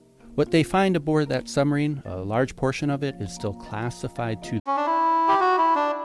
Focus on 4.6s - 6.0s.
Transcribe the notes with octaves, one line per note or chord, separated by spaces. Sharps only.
C#4
D4
E4
G4
F#4
E4
D4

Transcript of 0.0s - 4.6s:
What they find aboard that submarine, a large portion of it is still classified to